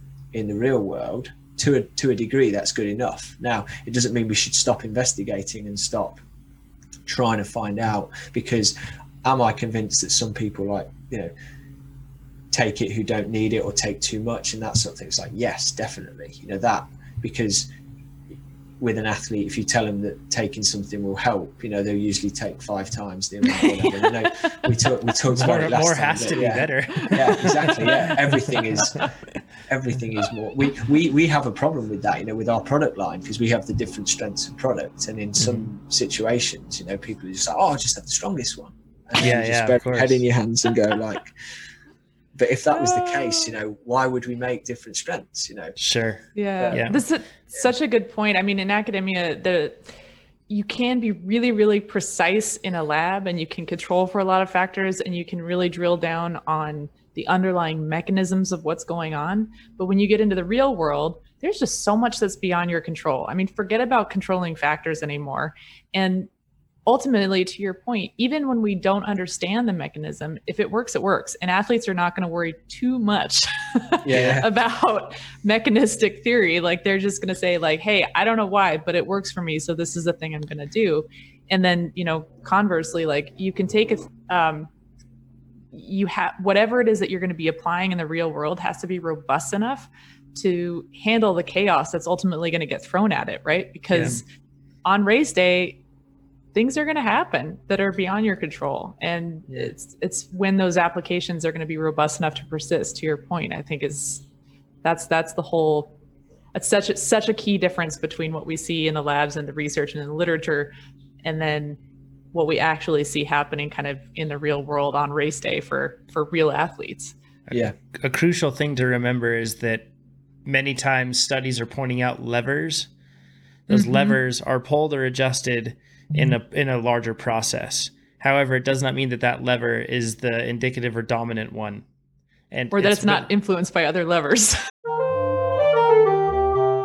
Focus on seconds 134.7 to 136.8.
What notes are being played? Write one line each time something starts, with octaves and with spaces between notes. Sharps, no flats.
D#3 A#4
C5
G2
G2
C5
D#3 D5
A#4
D#3
A4
D#3 G4
D2 G4
C3 G4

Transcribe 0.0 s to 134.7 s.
in the real world to a to a degree that's good enough. Now it doesn't mean we should stop investigating and stop trying to find out because am i convinced that some people like you know take it who don't need it or take too much and that sort of thing? It's like yes definitely you know that because with an athlete, if you tell them that taking something will help, you know, they'll usually take five times the amount. You know, we, talk, we talked more, about it last more time, has to yeah, be better. yeah, exactly. Yeah, everything is everything is more. We we we have a problem with that, you know, with our product line because we have the different strengths of product, and in some mm-hmm. situations, you know, people are just like, oh, I just have the strongest one. And yeah, yeah, just head in your hands and go like. But if that was the case, you oh. know, why would we make different strengths? You know, sure. Yeah, yeah. This is such a good point. I mean, in academia, the you can be really, really precise in a lab, and you can control for a lot of factors, and you can really drill down on the underlying mechanisms of what's going on. But when you get into the real world, there's just so much that's beyond your control. I mean, forget about controlling factors anymore. And ultimately to your point even when we don't understand the mechanism if it works it works and athletes are not going to worry too much yeah. about mechanistic theory like they're just going to say like hey i don't know why but it works for me so this is the thing i'm going to do and then you know conversely like you can take a um, you have whatever it is that you're going to be applying in the real world has to be robust enough to handle the chaos that's ultimately going to get thrown at it right because yeah. on race day things are going to happen that are beyond your control. And it's it's when those applications are going to be robust enough to persist to your point i think is that's that's the whole it's such a, such a key difference between what we see in the labs and the research and in the literature and then what we actually see happening kind of in the real world on race day for for real athletes. Yeah. A crucial thing to remember is that many times studies are pointing out levers. Those mm-hmm. levers are pulled or adjusted in a in a larger process. However, it does not mean that that lever is the indicative or dominant one. And or that it's, it's not influenced by other levers.